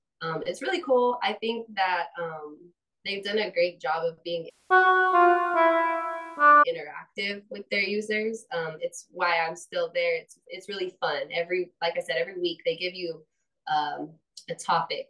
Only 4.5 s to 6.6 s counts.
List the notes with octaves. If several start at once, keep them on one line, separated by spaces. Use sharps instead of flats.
F#4
F4
E4
D4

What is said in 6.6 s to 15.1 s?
interactive with their users. Um, it's why I'm still there. It's it's really fun. Every like I said, every week they give you um, a topic